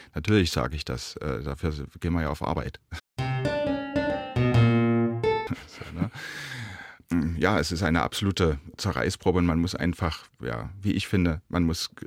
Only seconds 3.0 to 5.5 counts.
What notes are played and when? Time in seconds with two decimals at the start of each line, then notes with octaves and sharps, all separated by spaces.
3.18 C3
3.45 D4
3.67 C#4
3.96 D4
4.10 C4
4.36 B2
4.54 A#2
5.24 A4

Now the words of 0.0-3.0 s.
Natürlich sage ich das. Dafür gehen wir ja auf Arbeit.